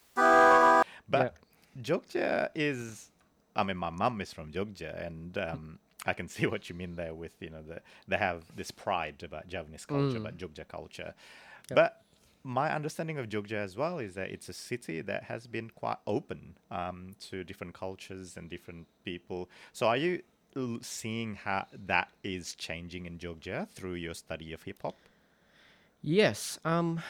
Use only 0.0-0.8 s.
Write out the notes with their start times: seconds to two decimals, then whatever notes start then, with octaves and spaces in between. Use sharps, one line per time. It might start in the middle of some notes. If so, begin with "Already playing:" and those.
0.17 B3 E4 G4 B4
0.50 C#5
0.61 G4 B4